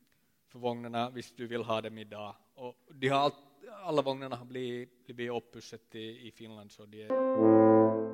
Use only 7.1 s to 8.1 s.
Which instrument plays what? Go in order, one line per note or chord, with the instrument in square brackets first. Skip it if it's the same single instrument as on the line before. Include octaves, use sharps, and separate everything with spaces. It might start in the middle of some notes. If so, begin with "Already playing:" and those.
Already playing: [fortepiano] C4
[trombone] A2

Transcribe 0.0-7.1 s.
för vagnarna om du vill ha dem idag. Och de har allt, alla vagnarna har blivit, blivit i, i Finland så de är